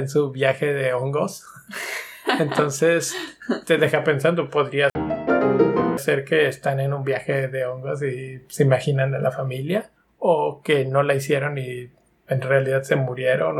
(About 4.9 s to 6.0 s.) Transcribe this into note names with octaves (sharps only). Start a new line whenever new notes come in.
D#2 D#3
E5
C4 F4 A#4 D5 F6
C3 G3 G#4
E3 A#4
A#1 F3 B3 C6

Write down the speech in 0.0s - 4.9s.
en su viaje de hongos. Entonces te deja pensando, podría